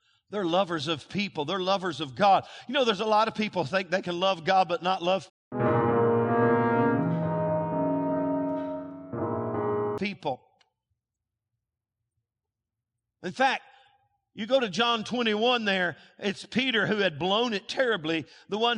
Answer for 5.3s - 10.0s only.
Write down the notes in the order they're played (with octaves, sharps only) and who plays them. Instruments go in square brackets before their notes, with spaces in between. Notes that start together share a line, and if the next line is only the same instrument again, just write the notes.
[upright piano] B2 [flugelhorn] G#3
[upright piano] A#2
G#2
A#2
[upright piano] A#2 [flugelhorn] A#3
[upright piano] B2 [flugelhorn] A#3
[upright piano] A#2
B2
B2
C#3
[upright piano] E3 [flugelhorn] D#4
[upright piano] G#2
G#2
F#2
F#2
A#2
[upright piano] G#2 [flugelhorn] E4
[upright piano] G#2 [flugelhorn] G#4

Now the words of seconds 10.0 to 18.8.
people. In fact, you go to John 21 there, it's Peter who had blown it terribly, the one